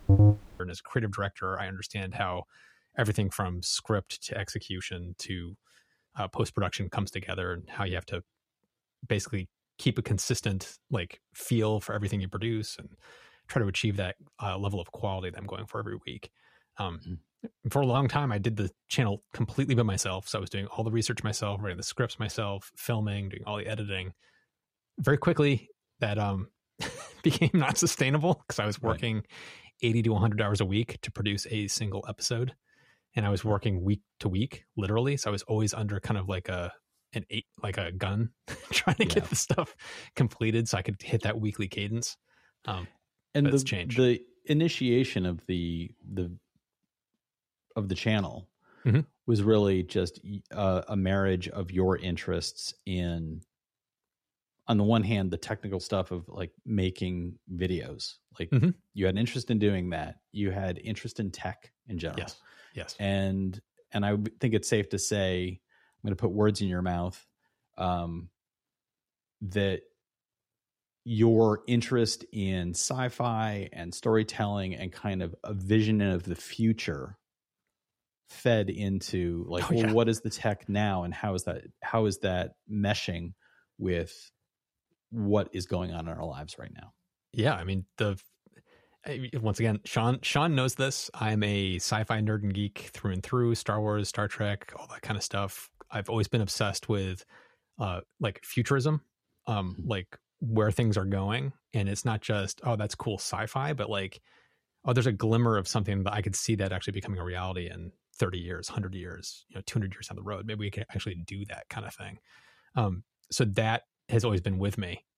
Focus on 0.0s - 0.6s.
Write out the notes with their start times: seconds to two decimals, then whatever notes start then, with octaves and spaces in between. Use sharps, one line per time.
0.09 G2
0.19 G#2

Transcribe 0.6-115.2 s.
And as creative director, I understand how everything from script to execution to uh, post production comes together and how you have to basically keep a consistent like feel for everything you produce and try to achieve that uh, level of quality that I'm going for every week. Um, mm-hmm. For a long time, I did the channel completely by myself. So I was doing all the research myself, writing the scripts myself, filming, doing all the editing. Very quickly, that um, became not sustainable because I was working right. 80 to 100 hours a week to produce a single episode. And I was working week to week, literally. So I was always under kind of like a an eight like a gun trying to yeah. get the stuff completed so I could hit that weekly cadence. Um, and the, changed. the initiation of the the of the channel mm-hmm. was really just a, a marriage of your interests in on the one hand the technical stuff of like making videos like mm-hmm. you had interest in doing that you had interest in tech in general yes yes and and i think it's safe to say I'm going to put words in your mouth. Um, that your interest in sci-fi and storytelling and kind of a vision of the future fed into like oh, yeah. well what is the tech now and how is that how is that meshing with what is going on in our lives right now yeah i mean the once again sean sean knows this i'm a sci-fi nerd and geek through and through star wars star trek all that kind of stuff I've always been obsessed with uh, like futurism, um, mm-hmm. like where things are going, and it's not just oh that's cool sci-fi, but like oh, there's a glimmer of something that I could see that actually becoming a reality in 30 years, 100 years, you know, 200 years down the road. Maybe we can actually do that kind of thing. Um, so that has always been with me.